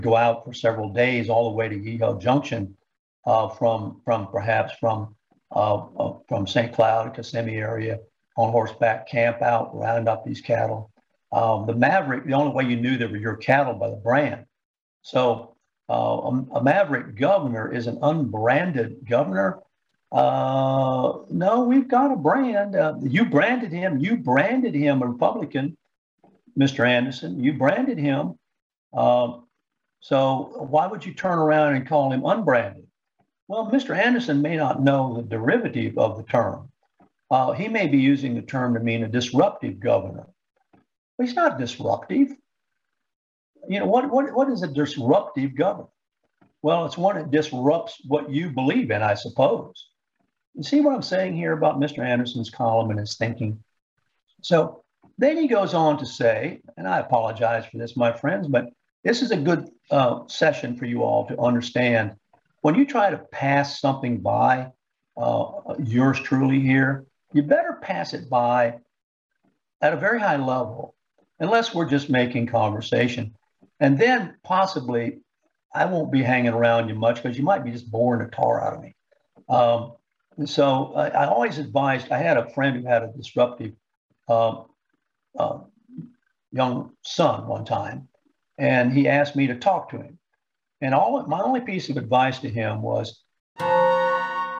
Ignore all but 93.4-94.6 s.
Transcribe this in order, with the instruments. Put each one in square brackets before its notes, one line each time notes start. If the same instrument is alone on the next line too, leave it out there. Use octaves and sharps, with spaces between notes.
[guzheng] F3 [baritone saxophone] B3 [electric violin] A#5 [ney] C#6